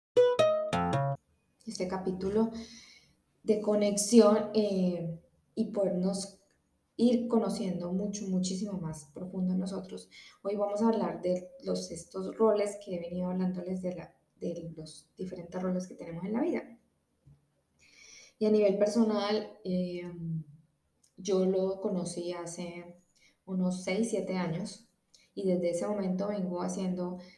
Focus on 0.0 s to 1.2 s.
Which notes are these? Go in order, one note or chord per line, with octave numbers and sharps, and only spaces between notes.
B4
D#5
F2
C#3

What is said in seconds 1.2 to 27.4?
este capítulo, de conexión eh, y podernos ir conociendo mucho, muchísimo más profundo nosotros. Hoy vamos a hablar de los, estos roles que he venido hablándoles de, la, de los diferentes roles que tenemos en la vida. Y a nivel personal, eh, yo lo conocí hace unos 6, 7 años y desde ese momento vengo haciendo